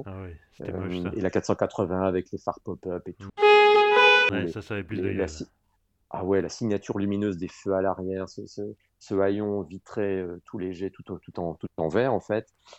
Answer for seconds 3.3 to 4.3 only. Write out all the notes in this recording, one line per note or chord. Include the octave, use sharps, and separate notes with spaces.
G#4
B4